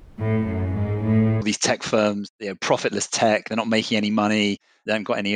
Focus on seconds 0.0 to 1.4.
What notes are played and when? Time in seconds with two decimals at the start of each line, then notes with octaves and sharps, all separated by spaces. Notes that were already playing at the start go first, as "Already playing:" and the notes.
0.18 A2
0.46 F#2
0.75 G#2
1.05 A2